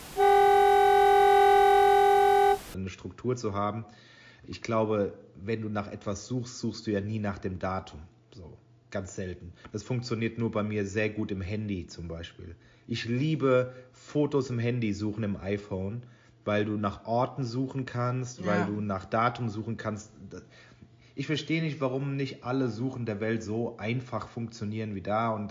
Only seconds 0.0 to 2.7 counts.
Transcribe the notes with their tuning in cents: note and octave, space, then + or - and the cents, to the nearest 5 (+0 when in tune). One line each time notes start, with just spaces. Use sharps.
G4 +40 F#5 +45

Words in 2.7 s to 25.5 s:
eine Struktur zu haben. Ich glaube, wenn du nach etwas suchst, suchst du ja nie nach dem Datum. So, ganz selten. Das funktioniert nur bei mir sehr gut im Handy zum Beispiel. Ich liebe Fotos im Handy suchen im iPhone, weil du nach Orten suchen kannst, ja. weil du nach Datum suchen kannst. Ich verstehe nicht, warum nicht alle Suchen der Welt so einfach funktionieren wie da und